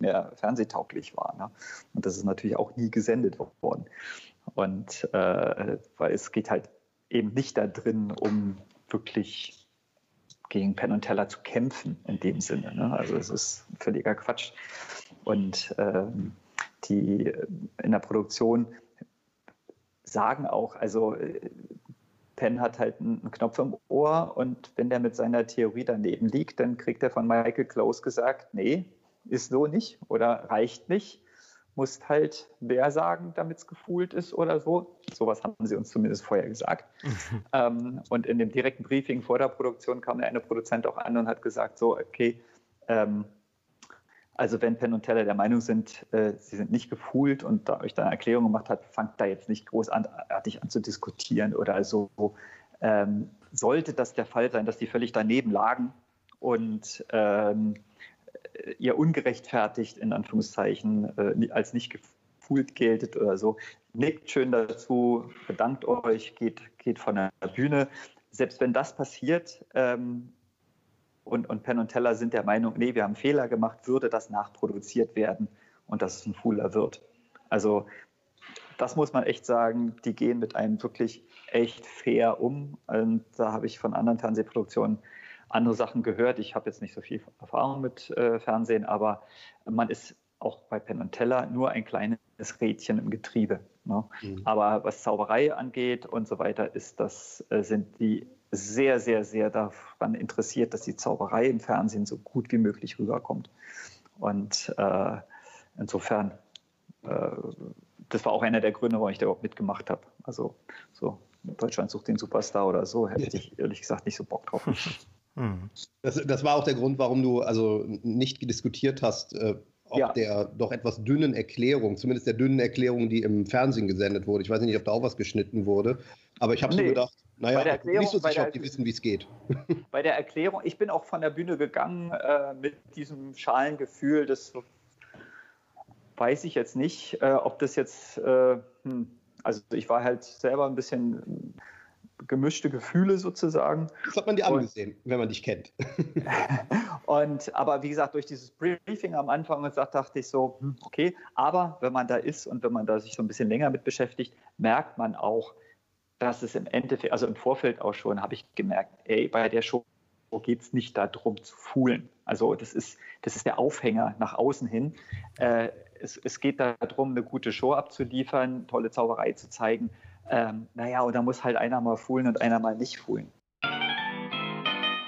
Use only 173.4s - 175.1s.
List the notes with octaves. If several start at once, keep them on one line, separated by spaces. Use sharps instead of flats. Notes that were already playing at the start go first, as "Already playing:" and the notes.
D3 F#3 A#3 F5
F#5
G5
G#5
E3 G3 B3 A5
D#3 G#3 C4 F4 E5
G3 B3 D4 F4 D#5
D#5